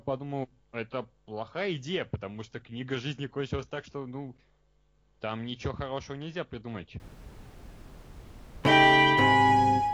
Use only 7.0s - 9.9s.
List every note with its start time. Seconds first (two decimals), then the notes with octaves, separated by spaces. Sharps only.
8.65 C#3 A3 D#4 G4 G5 B5
9.17 B1 G#2 C3 G#5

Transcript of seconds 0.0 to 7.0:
подумал, это плохая идея, потому что книга жизни кончилась так, что, ну, там ничего хорошего нельзя придумать.